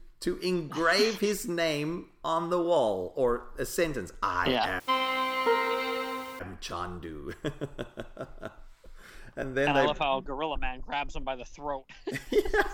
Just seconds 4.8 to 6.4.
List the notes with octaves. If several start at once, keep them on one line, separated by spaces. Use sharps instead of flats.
C4 C6
A#4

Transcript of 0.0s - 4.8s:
to engrave his name on the wall or a sentence I Yeah.